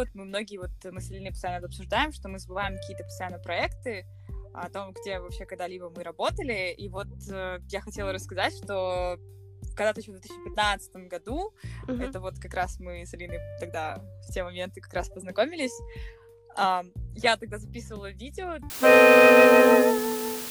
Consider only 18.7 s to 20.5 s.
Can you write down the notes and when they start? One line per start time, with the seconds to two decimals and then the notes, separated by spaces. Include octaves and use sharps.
18.83 B3 C4 A4 B4 D#5